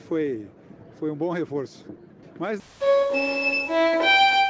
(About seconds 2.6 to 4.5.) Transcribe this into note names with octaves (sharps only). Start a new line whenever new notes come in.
C#5
C#4 E7
E4
G5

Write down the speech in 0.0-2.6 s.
foi, foi um bom reforço. Mas